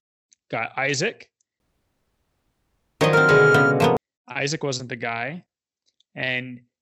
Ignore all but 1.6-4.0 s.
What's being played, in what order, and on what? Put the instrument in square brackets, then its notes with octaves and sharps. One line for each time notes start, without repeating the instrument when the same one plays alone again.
[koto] D#3 C#5 D#5 [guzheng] F3 F#3 D4
[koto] C4 A#4 [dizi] F6
[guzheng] B2 D3 G#3
[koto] C#3 B3
F3 A#3 B3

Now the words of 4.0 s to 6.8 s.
Isaac wasn't the guy. And